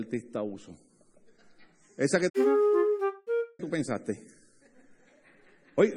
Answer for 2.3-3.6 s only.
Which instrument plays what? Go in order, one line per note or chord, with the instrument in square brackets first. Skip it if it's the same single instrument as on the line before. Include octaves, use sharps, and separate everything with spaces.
[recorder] C4 [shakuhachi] G4
[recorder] C#4 [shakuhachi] G#4
[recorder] F4
G4
A#4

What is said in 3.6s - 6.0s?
tú pensaste. Oye,